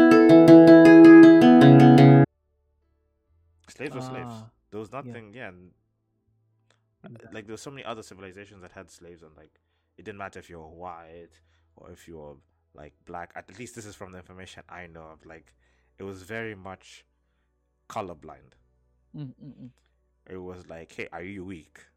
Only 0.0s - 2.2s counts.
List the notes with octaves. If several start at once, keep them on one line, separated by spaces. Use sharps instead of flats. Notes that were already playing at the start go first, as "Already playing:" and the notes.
Already playing: B3 E4
A4
E3
E3
E4
G#4
G#4
E4
B3
C#3
B3
C#3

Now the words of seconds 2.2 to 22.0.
Slaves were slaves. Ah, There was nothing, yeah. Exactly. Like there were so many other civilizations that had slaves, and like it didn't matter if you were white or if you were like black. At least this is from the information I know of. Like it was very much colorblind. Mm, mm, mm. It was like, hey, are you weak?